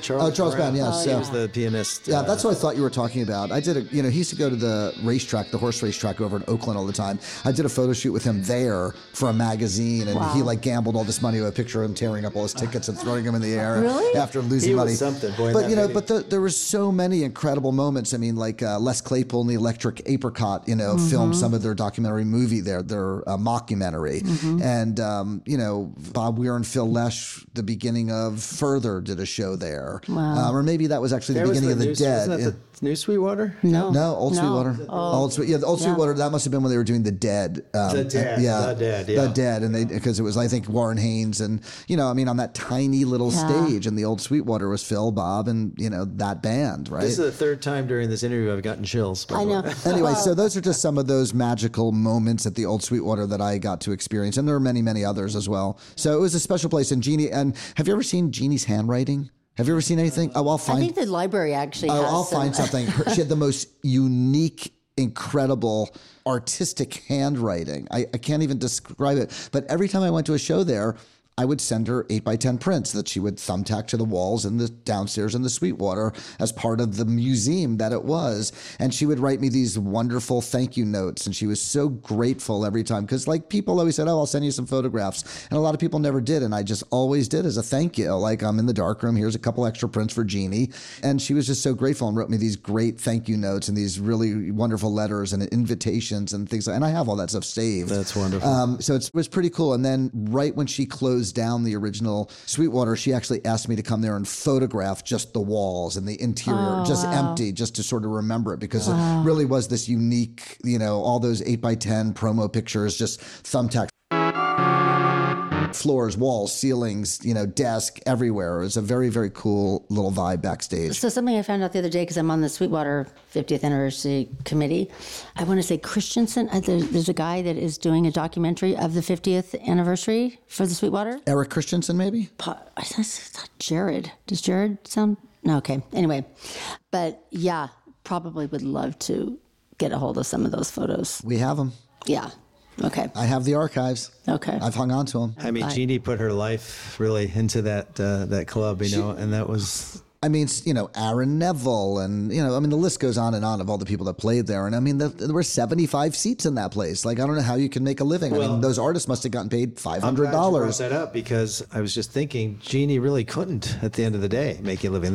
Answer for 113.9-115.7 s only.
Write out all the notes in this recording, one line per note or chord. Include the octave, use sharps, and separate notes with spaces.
E3 C#4 E4 G#4
D4 F#4 F5 D6
C#3 F3
F#2 D3 D#3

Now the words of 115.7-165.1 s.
floors, walls, ceilings, you know, desk everywhere. It was a very, very cool little vibe backstage. So something I found out the other day because I'm on the Sweetwater 50th anniversary committee. I want to say Christensen. uh, There's a guy that is doing a documentary of the 50th anniversary for the Sweetwater. Eric Christensen, maybe? Pa- I thought- Jared. Does Jared sound? No. Okay. Anyway, but yeah, probably would love to get a hold of some of those photos. We have them. Yeah. Okay. I have the archives. Okay. I've hung on to them. I mean, Jeannie put her life really into that uh, that club, you know, and that was I mean, you know, Aaron Neville, and you know, I mean, the list goes on and on of all the people that played there. And I mean, the, there were seventy-five seats in that place. Like, I don't know how you can make a living. I Well- mean, those artists must have gotten paid five hundred glad you brought dollars. that up because I was just thinking Jeannie really couldn't at the end of the day make a living.